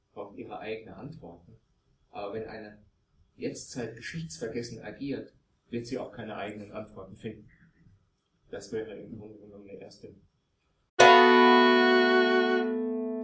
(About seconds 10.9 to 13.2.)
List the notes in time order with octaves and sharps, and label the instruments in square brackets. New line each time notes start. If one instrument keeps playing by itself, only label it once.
[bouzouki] A3 B3 F5 [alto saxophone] F#4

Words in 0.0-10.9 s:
braucht ihre eigenen Antworten. Aber wenn eine Jetztzeit geschichtsvergessen agiert, wird sie auch keine eigenen Antworten finden. Das wäre im Grunde genommen eine erste,